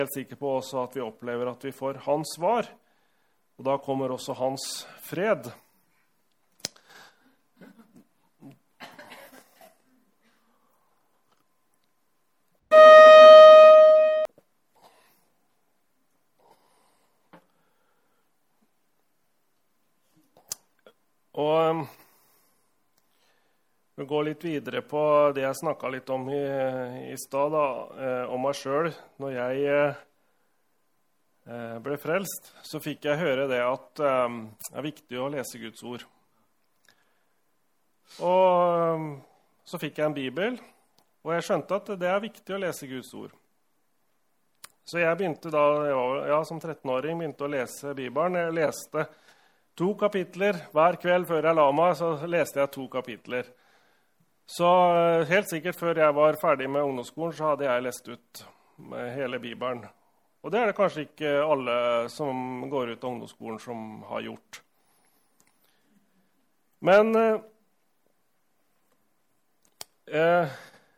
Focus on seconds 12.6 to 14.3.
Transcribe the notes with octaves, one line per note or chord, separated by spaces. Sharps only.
D#5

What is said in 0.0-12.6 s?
helt sikker på også at vi opplever at vi får hans svar. Og da kommer også hans fred.